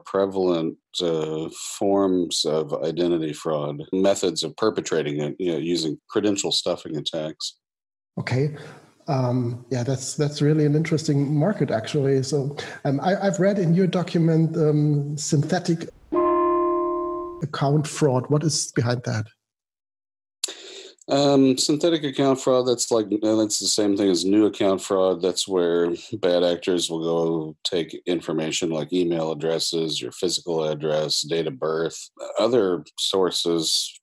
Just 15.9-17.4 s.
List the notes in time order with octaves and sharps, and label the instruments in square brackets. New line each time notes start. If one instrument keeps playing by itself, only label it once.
[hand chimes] D#4 F4 D#5 C6